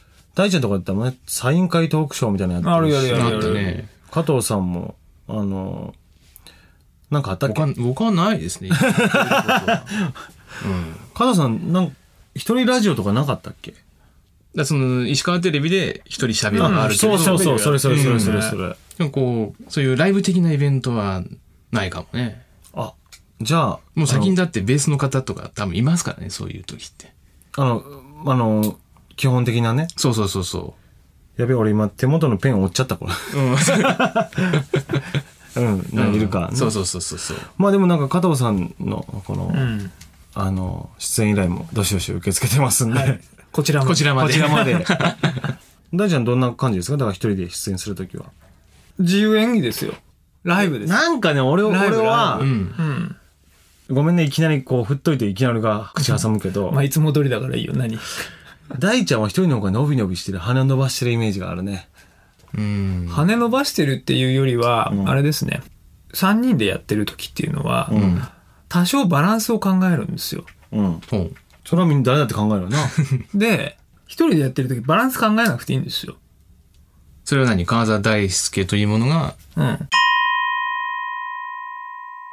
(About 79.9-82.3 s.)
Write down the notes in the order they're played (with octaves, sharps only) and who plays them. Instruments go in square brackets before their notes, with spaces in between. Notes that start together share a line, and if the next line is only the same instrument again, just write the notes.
[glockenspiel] B5 C6 A#6 D#7 G7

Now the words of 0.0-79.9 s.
大ちゃんとかだったらね、サイン会トークショーみたいなのやってるしあるやるやるあったね。加藤さんも、あの、なんかあったっけ？僕はないですね。うん。加藤さん、なん一人ラジオとかなかったっけ？だその、石川テレビで一人喋るのがあるけど、そうそうそう、それそれそれそれうんそれ。でもこう、そういうライブ的なイベントはないかもね。あ、じゃあ、もう先にだってベースの方とか多分いますからね、そういう時って。あの、あの、基本的なね。そうそうそうそいやべえ、俺今手元のペン折っちゃった、これ。うん。うん、いるか。そうそうそうそうそう。まあでもなんか加藤さんの、この、うん。あの、出演依頼もどしどし受け付けてますんで、こちらも。こちらまで。こちらまで。大ちゃんどんな感じですか？だから一人で出演するときは。自由演技ですよ。ライブです。なんかね、俺、俺はう、ん。うん。ごめんね、いきなりこう、振っといていきなりが口挟むけどまあ、、いつも通りだからいいよ、何？大ちゃんは一人の方が伸び伸びしてる、鼻伸ばしてるイメージがあるね。うん。羽伸ばしてるっていうよりは、あれですね。3人でやってる時っていうのは、多少バランスを考えるんですよ。うん。それはみんな誰だって考えるよな。で、一人でやってる時バランス考えなくていいんですよ。それは何？金沢大輔というものがうん。